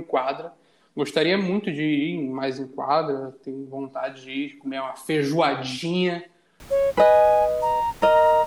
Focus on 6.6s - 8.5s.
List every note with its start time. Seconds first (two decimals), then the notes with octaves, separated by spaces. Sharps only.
6.71 C#5
6.97 B4 D#5 G#5
7.62 A#5
8.02 A#4 D#5 A#5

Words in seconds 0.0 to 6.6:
quadra. Gostaria muito de ir mais em quadra, tenho vontade de ir comer uma feijoadinha